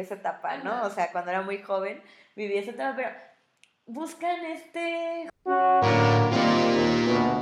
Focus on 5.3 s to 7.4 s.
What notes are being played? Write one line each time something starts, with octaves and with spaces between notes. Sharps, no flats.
C#4 F#4
A2 D3 F#3 A#3
D#3 G3 A#3 C4 F4
D#2
D2 B2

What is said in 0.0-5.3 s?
esa etapa, ¿no? O sea, cuando era muy joven viví esa etapa, pero buscan este,